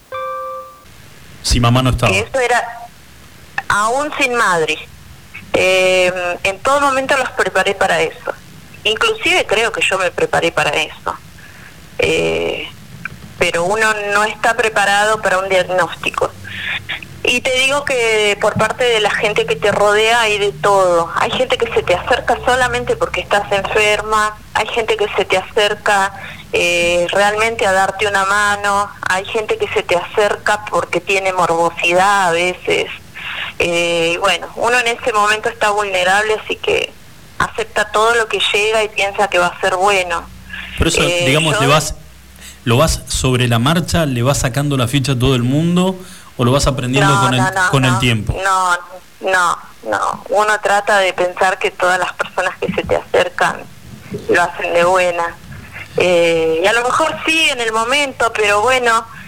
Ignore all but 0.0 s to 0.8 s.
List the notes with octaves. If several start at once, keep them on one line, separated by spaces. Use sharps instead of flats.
C5 D6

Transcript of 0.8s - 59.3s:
si mamá no estaba. que eso era aún sin madre. Eh, en todo momento los preparé para eso. Inclusive creo que yo me preparé para eso. Eh, pero uno no está preparado para un diagnóstico. Y te digo que por parte de la gente que te rodea hay de todo. Hay gente que se te acerca solamente porque estás enferma, hay gente que se te acerca eh, realmente a darte una mano, hay gente que se te acerca porque tiene morbosidad a veces. Eh, y bueno, uno en ese momento está vulnerable, así que acepta todo lo que llega y piensa que va a ser bueno. Por eso, Eh, digamos, yo- le vas lo vas sobre la marcha, le vas sacando la ficha a todo el mundo o lo vas aprendiendo No, con el no, no, con el tiempo. No, no, no. Uno trata de pensar que todas las personas que se te acercan lo hacen de buena. Eh, y a lo mejor sí en el momento, pero bueno,